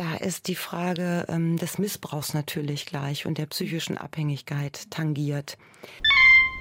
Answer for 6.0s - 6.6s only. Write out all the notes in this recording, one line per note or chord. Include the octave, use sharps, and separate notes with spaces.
A6
C#6
C6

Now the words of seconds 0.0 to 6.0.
Da ist die Frage ähm, des Missbrauchs natürlich gleich und der psychischen Abhängigkeit tangiert.